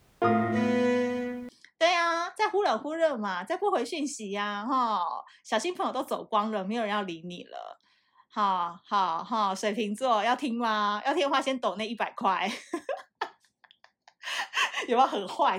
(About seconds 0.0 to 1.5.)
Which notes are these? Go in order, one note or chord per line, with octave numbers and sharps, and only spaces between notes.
A2 F4 A#4 D#6
B3 B4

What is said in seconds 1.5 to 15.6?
对啊，在忽冷忽热嘛，在不回讯息呀、啊，哈，小心朋友都走光了，没有人要理你了。好好好，水瓶座要听吗？要听的话，先抖那一百块。有没有很坏？